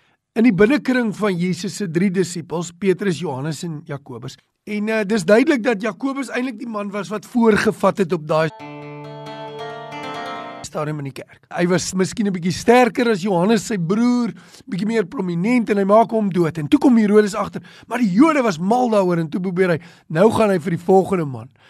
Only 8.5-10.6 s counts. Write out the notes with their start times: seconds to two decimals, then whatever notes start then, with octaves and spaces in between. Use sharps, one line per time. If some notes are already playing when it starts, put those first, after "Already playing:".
Already playing: A3
8.59 D3
8.82 D3
9.04 A3
9.26 D3 A3
9.48 A3
9.59 A#3
9.70 A3
9.91 F#3 D4
10.03 C4
10.14 F#3 A#3
10.26 C4
10.35 C3